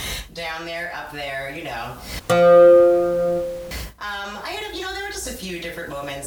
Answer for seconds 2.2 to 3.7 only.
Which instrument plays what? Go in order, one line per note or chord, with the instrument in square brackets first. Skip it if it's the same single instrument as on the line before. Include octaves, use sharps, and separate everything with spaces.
[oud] F3